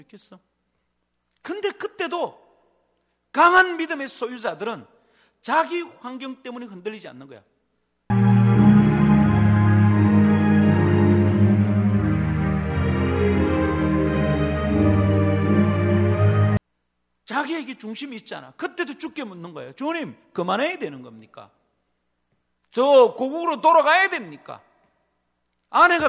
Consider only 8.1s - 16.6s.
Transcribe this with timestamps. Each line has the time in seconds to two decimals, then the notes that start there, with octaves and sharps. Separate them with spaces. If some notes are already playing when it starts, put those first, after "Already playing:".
Already playing: A#2 G3 G#5
8.48 D#2 D3 F3 G#3
9.18 G#2 F3 G#3
9.87 G2 D#3 G#3 A#5
10.22 G#5
10.55 G2 D3 F3 G#3 A#5
11.24 G#2 G3
11.93 D#2 D#3 G3
12.62 F2 C3 G3 A#4
12.97 G#4
13.31 D#2 D#3 G3 C5
14.01 D#2 D3 G#3 D#5
14.69 G2 D#3 G3 D5
15.38 G2 F3 G#3
16.07 G#2 D#3 G#3 D#5